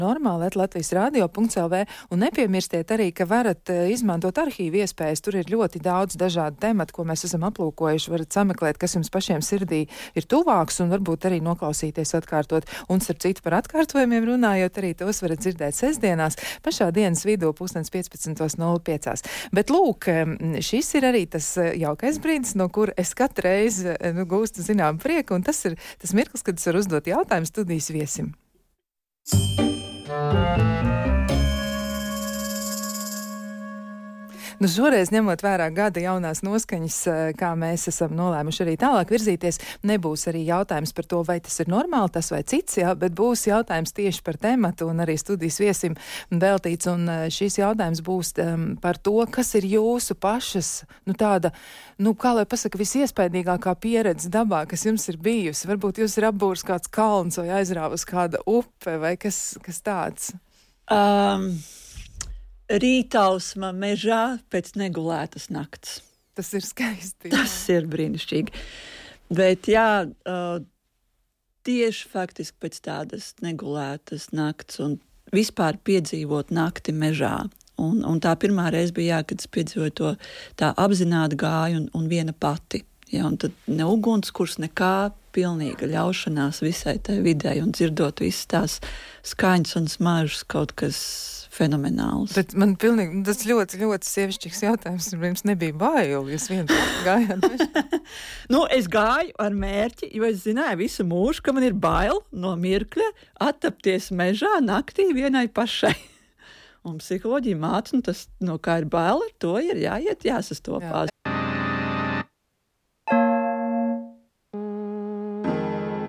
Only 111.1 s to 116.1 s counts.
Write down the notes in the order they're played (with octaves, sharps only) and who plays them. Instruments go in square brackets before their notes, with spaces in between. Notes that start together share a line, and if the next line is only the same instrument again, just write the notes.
[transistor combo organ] F#2 C3 G#3 D4 D#5 A5
[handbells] A#3 C#5 F5 A5
[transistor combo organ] G#3
[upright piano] F2 D#3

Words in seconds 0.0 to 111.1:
normāli, Latvijas radio.lv, un nepiemirstiet arī, ka varat eh, izmantot arhīvu iespējas. Tur ir ļoti daudz dažādu tematu, ko mēs esam aplūkojuši. Varat sameklēt, kas jums pašiem sirdī ir tuvāks, un varbūt arī noklausīties atkārtot. Un, starp citu, par atkārtojumiem runājot, arī tos varat dzirdēt sestdienās, pašā dienas vidū, pusdienas 15.05. Bet, lūk, šis ir arī tas eh, jaukais brīdis, no kur es katru reizi eh, nu, gūstu zinām prieku, un tas ir tas mirklis, kad es varu uzdot jautājumu studijas viesim. Nu, šoreiz, ņemot vērā gada jaunās noskaņas, eh, kā mēs esam nolēmuši arī tālāk virzīties, nebūs arī jautājums par to, vai tas ir normāli, tas vai cits, jā, bet būs jautājums tieši par tematu un arī studijas viesim veltīts. Un eh, šis jautājums būs um, par to, kas ir jūsu pašas, nu tāda, nu kā lai pasaka, visiespaidīgākā pieredze dabā, kas jums ir bijusi. Varbūt jūs ir apbūrs kāds kalns vai aizrāvus kāda upe vai kas, kas tāds. Um rītausma mežā pēc negulētas nakts. Tas ir skaisti. Jā. Tas ir brīnišķīgi. Bet jā, tieši faktiski pēc tādas negulētas nakts un vispār piedzīvot nakti mežā. Un, un tā pirmā reize bija, jā, kad es piedzīvoju to tā apzināti gāju un, un viena pati. Ja, un tad ne ugunskurs, nekā pilnīga ļaušanās visai tai vidē un dzirdot visas tās skaņas un smaržas kaut kas fenomenāls. Bet man pilnīgi, tas ļoti, ļoti sievišķīgs jautājums. Jums nebija bail, jūs vien gājāt. nu, es gāju ar mērķi, jo es zināju visu mūžu, ka man ir bail no mirkļa attapties mežā naktī vienai pašai. Un psiholoģija māca, nu, tas, no kā ir bail, ar to ir jāiet, jāsastopās.